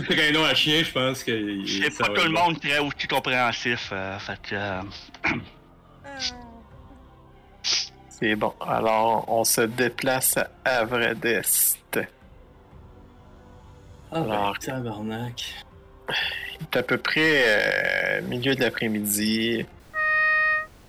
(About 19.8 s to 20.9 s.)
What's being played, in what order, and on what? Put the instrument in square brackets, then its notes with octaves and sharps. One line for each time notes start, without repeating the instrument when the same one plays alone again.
[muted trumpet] D#5